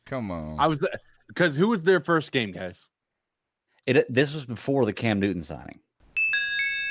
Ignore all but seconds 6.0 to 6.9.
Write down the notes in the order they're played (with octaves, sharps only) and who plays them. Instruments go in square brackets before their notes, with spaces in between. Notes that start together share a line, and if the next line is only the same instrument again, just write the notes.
[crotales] E7
G#6
C#7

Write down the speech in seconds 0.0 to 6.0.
Come on. I was because who was their first game, guys? It this was before the Cam Newton signing.